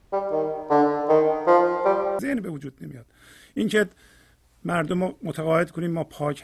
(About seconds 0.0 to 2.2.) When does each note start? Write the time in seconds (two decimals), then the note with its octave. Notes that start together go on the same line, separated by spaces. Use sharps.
0.13 G3
0.32 D#3
0.70 D3
1.09 D#3
1.47 F3
1.85 G3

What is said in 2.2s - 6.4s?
ذهن به وجود نمیاد. اینکه مردم متقاعد کنیم ما پاک